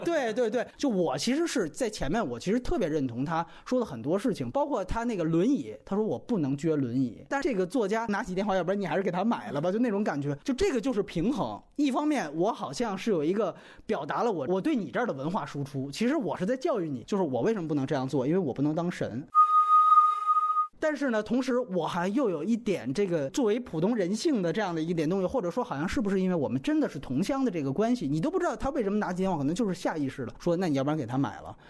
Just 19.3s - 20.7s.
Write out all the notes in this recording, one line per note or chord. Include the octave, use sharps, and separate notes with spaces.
D#6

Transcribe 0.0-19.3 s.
对对对，就我其实是在前面，我其实特别认同他说的很多事情，包括他那个轮椅，他说我不能撅轮椅。但这个作家拿起电话，要不然你还是给他买了吧，就那种感觉。就这个就是平衡。一方面，我好像是有一个表达了我我对你这儿的文化输出，其实我是在教育你，就是我为什么不能这样做，因为我不能当神。